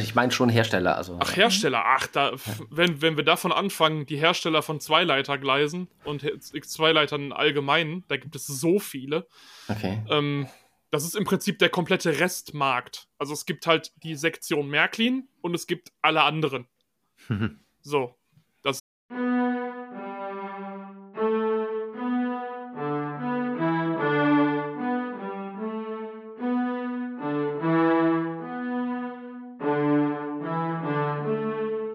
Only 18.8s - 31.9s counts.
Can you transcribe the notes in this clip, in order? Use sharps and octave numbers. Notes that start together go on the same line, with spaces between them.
B3
G3
A3
B3
D3 D4
B3
E3 E4
D3 D4
B3
G3
A3
B3
D3 D4
E3 E4
B3
D3 D4
E3 E4
D3 D4
A3